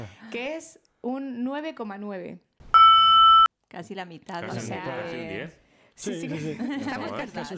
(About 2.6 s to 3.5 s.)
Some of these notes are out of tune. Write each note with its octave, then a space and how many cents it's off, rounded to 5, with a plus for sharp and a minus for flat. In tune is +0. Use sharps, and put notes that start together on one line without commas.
E6 +10